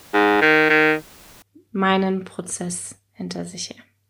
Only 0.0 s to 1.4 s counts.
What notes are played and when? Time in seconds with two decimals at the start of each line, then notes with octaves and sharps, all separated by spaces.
0.14 G#2
0.42 D#3
0.70 D#3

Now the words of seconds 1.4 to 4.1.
meinen Prozess hinter sich her.